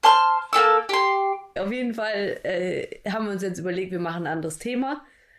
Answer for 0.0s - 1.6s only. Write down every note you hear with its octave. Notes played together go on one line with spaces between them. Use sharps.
C5 A5 C6 F6
A#3 G4 A4 E6
G4 C6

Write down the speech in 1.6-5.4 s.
Auf jeden Fall äh, haben wir uns jetzt überlegt, wir machen ein anderes Thema.